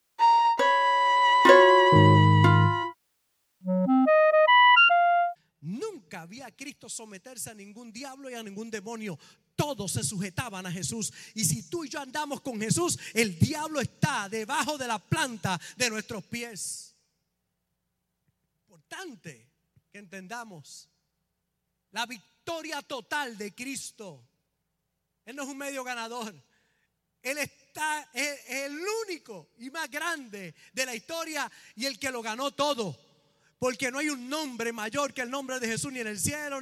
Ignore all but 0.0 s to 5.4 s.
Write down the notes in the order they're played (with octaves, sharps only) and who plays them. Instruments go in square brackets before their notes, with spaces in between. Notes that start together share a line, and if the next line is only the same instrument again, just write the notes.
[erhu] A#5
[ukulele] C#5 [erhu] B5
[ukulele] F4 F#4 C#5
[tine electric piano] G#2 D#3
[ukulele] F4
[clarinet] F#3
C4
D#5
D#5
B5
F6
F5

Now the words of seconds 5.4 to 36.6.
Nunca había Cristo someterse a ningún diablo y a ningún demonio. Todos se sujetaban a Jesús. Y si tú y yo andamos con Jesús, el diablo está debajo de la planta de nuestros pies. Importante que entendamos la victoria total de Cristo. Él no es un medio ganador. Él está, es el único y más grande de la historia y el que lo ganó todo. Porque no hay un nombre mayor que el nombre de Jesús ni en el cielo,